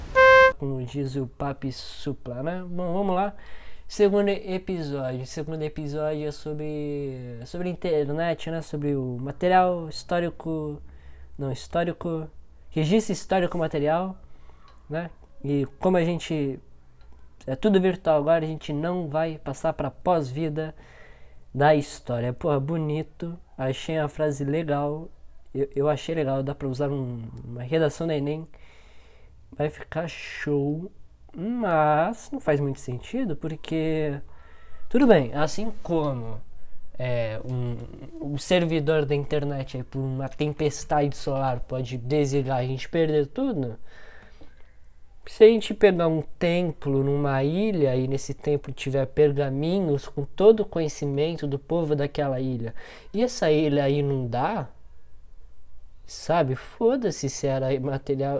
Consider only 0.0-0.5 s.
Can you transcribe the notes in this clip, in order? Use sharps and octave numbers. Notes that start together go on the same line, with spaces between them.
C5